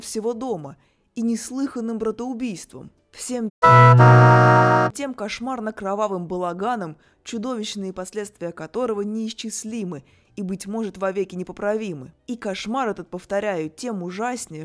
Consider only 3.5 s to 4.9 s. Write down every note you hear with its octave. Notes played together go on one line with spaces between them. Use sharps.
B2 B4 E5
F#3 A#3 D#4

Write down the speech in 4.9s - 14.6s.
тем кошмарно-кровавым балаганом, чудовищные последствия которого неисчислимы и, быть может, вовеки непоправимы. И кошмар этот, повторяю, тем ужаснее,